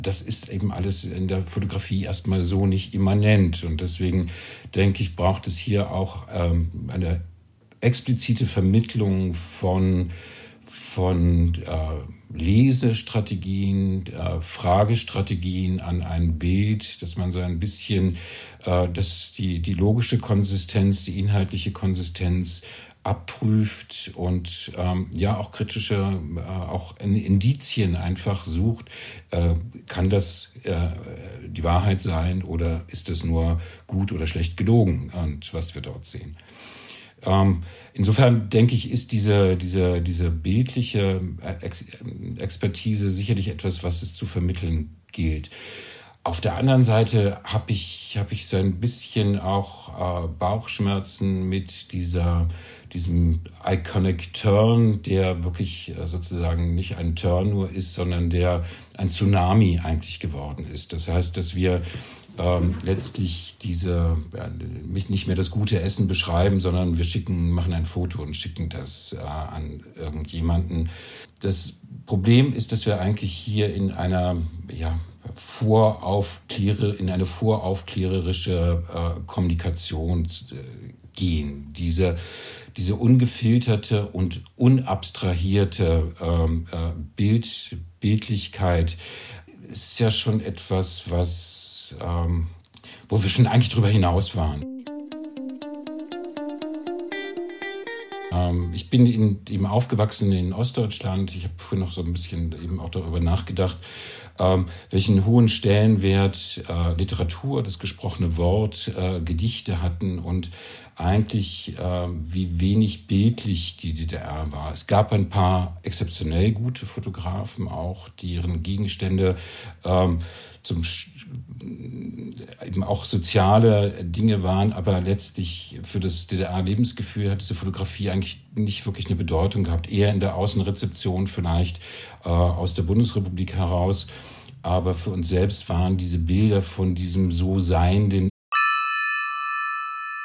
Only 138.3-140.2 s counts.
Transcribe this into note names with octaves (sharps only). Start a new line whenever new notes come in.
D6 E6 A6 D#7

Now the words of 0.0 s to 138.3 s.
das ist eben alles in der Fotografie erstmal so nicht immanent. Und deswegen denke ich, braucht es hier auch ähm, eine explizite Vermittlung von von äh, Lesestrategien, äh, Fragestrategien an ein Bild, dass man so ein bisschen äh, dass die, die logische Konsistenz, die inhaltliche Konsistenz abprüft und ähm, ja auch kritische, äh, auch Indizien einfach sucht. Äh, kann das äh, die Wahrheit sein oder ist es nur gut oder schlecht gelogen und was wir dort sehen? Ähm, insofern denke ich, ist diese, diese, diese bildliche Ex Expertise sicherlich etwas, was es zu vermitteln gilt. Auf der anderen Seite habe ich, hab ich so ein bisschen auch äh, Bauchschmerzen mit dieser, diesem Iconic Turn, der wirklich äh, sozusagen nicht ein Turn nur ist, sondern der ein Tsunami eigentlich geworden ist. Das heißt, dass wir ähm, letztlich diese ja, nicht mehr das gute Essen beschreiben, sondern wir schicken, machen ein Foto und schicken das äh, an irgendjemanden. Das Problem ist, dass wir eigentlich hier in einer ja, voraufkläre, in eine voraufklärerische äh, Kommunikation äh, gehen. Diese, diese ungefilterte und unabstrahierte ähm, äh, Bild, Bildlichkeit ist ja schon etwas, was ähm, wo wir schon eigentlich drüber hinaus waren. Ähm, ich bin in, eben aufgewachsen in Ostdeutschland. Ich habe vorhin noch so ein bisschen eben auch darüber nachgedacht, ähm, welchen hohen Stellenwert äh, Literatur, das gesprochene Wort, äh, Gedichte hatten und eigentlich äh, wie wenig bildlich die DDR war. Es gab ein paar exzeptionell gute Fotografen auch, die ihren Gegenstände ähm, zum eben auch soziale Dinge waren, aber letztlich für das DDR-Lebensgefühl hat diese Fotografie eigentlich nicht wirklich eine Bedeutung gehabt, eher in der Außenrezeption vielleicht äh, aus der Bundesrepublik heraus aber für uns selbst waren diese Bilder von diesem so Seienden